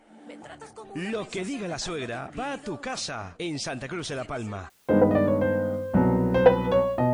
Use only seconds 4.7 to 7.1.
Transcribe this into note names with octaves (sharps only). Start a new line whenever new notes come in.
G2 D#3 G#3 B3 D#4 C5
B4
D#5
D5
C#5
C5
C2 B2 F#3 B3
C5
B4
C#5
B2 D#5